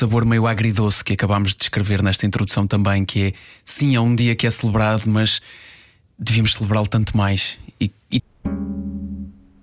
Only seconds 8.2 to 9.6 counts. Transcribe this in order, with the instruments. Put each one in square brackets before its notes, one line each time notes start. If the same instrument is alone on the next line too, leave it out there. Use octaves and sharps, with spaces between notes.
[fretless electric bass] D#2 G3 G#3 C#4